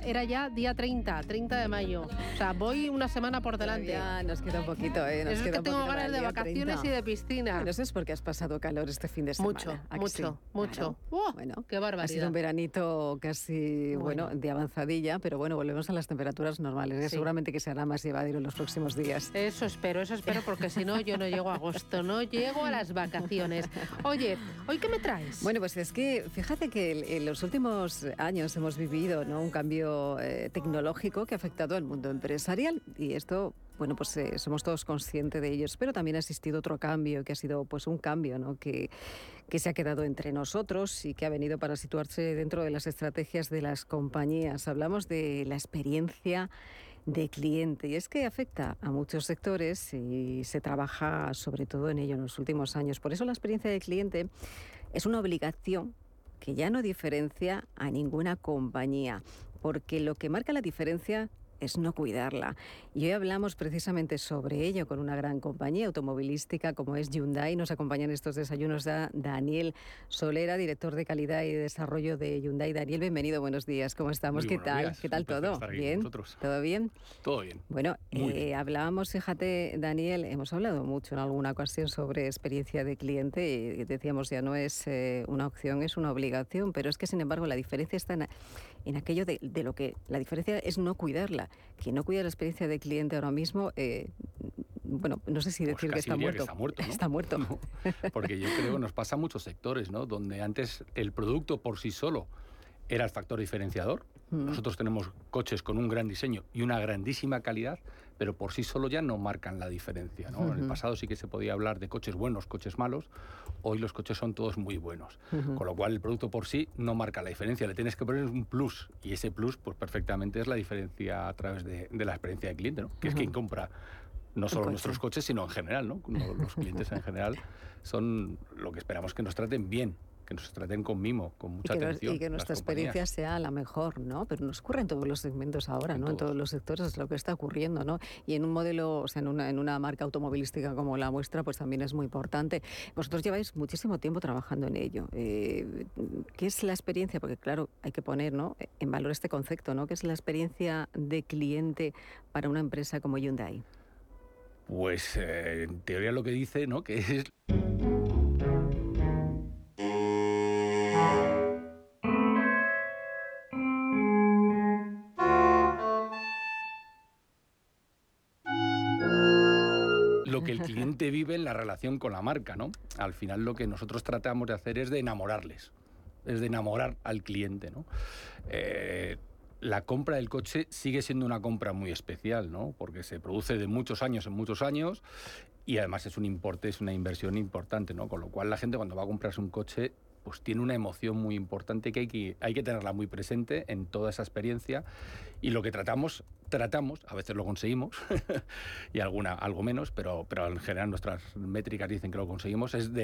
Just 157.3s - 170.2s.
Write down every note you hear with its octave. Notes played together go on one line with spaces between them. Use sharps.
G#1 G2 F#3 A3
G#1 G#2 B3
E1 C#2
E1 C#3 E3
A1
A1 E2 D#3
G#2
E3
E2
A3 B3 C4
C5 C#5 E5 C6
C4
G#3
G#3
D2 F4 F#4
A3
A5
A2 C#4 F#5
A#1 F3 F6 G#6
G#4